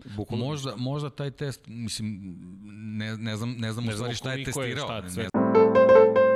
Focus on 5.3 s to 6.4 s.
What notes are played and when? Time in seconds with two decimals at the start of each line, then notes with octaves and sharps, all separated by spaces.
5.34 A2 G3 C4
5.55 A4
5.75 C5
5.89 C5
5.95 A4
6.16 C5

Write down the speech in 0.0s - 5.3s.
Bukvalno... Možda, možda taj test, mislim, ne, ne znam, ne znam ne u stvari šta je testirao, je, šta, sve, ne